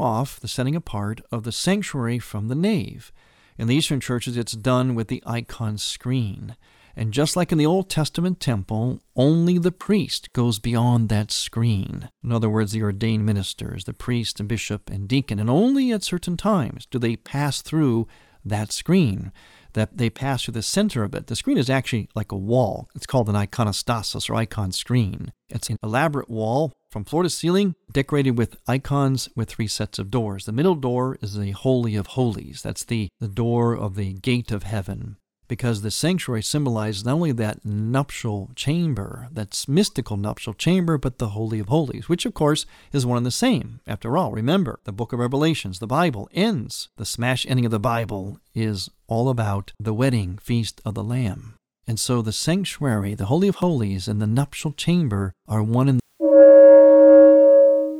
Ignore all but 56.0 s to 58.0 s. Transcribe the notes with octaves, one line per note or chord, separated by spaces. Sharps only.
D#4 C#5